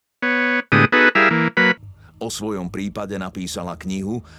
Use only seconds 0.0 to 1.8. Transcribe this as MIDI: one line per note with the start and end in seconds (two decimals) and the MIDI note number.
0.22 0.60 59
0.22 0.60 73
0.72 0.85 45
0.72 0.85 50
0.72 0.85 56
0.72 0.85 59
0.72 0.85 67
0.72 0.85 87
0.92 1.09 59
0.92 1.09 63
0.92 1.09 66
0.92 1.09 68
0.92 1.09 69
0.92 1.09 71
1.15 1.29 55
1.15 1.29 64
1.15 1.29 68
1.15 1.29 70
1.15 1.29 76
1.15 1.29 77
1.31 1.48 52
1.31 1.48 58
1.57 1.72 54
1.57 1.72 58
1.57 1.72 71
1.57 1.72 83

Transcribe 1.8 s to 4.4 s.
O svojom prípade napísala knihu,